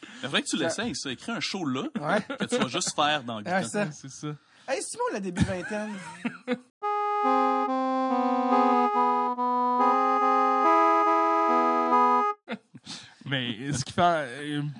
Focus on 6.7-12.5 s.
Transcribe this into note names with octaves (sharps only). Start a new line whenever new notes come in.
G#4
C4
C4
B3
G#4
B3
B3
C4 G#4
C4
E4
E4
B3
G#4